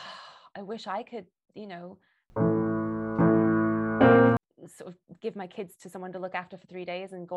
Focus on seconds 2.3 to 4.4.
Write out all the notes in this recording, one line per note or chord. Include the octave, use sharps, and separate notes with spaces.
A2 E3
A2 E3
A#2 A#3 C4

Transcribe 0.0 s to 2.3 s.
I wish I could, you know,